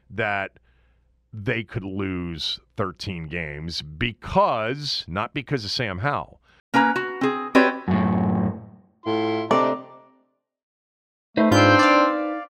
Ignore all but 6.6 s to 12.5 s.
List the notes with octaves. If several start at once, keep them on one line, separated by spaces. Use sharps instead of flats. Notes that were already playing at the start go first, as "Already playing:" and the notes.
A#3 C#4 B4 A#5
F#4
C4 G#4
C4 F#4 G4 B4 C#5 D5
F#2 A2
A2 E4 F4 C6
C3 A3 C4 D4 D5 D#5 A#5
A3 D#4 B4 C5
G#2 C4 D4 F4 G6
D5 F5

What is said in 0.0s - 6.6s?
that they could lose 13 games because, not because of Sam Howell,